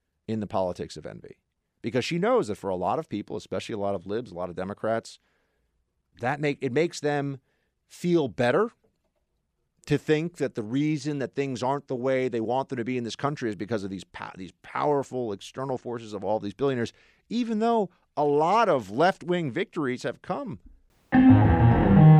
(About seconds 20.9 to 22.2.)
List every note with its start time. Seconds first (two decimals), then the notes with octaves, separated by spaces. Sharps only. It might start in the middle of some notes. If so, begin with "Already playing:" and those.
21.14 C4
21.30 G#2
21.44 E2
21.59 A#2
21.71 E1
21.83 G2
21.96 D#3